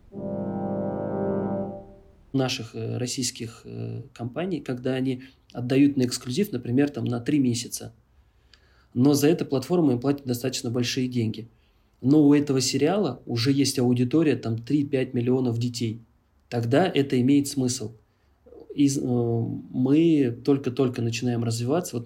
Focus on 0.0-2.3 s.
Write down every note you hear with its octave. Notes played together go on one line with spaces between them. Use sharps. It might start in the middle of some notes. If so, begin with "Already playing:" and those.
G#2 C3 D#3 F3 G3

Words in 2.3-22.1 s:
наших э, российских компаний, когда они отдают на эксклюзив, например, там на 3 месяца. Но за это платформа им платит достаточно большие деньги. Но у этого сериала уже есть аудитория, там 3-5 миллионов детей. Тогда это имеет смысл. И, э, мы только-только начинаем развиваться. Вот,